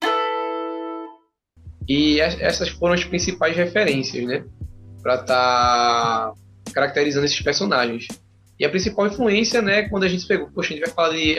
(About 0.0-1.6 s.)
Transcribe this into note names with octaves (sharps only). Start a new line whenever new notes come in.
E4 F4 A4 B4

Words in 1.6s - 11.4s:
e essas foram as principais referências, né, para estar tá caracterizando esses personagens. E a principal influência, né, quando a gente pegou, poxa, a gente vai falar de